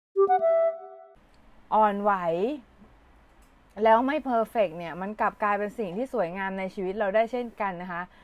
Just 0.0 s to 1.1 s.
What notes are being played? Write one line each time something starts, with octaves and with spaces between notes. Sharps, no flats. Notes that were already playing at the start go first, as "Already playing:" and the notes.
G4
F#5
E5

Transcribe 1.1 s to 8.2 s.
อ่อนไหวแล้วไม่เพอร์เฟกเนี่ย มันกลับกลายเป็นสิ่งที่สวยงามในชีวิตเราได้เช่นกันนะคะ